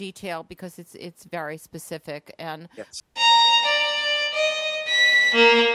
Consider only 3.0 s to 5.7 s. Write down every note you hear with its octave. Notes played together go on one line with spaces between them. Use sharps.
A#5
D5
D#5
B6
A#3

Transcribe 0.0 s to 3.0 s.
detail because it's it's very specific, and Yes.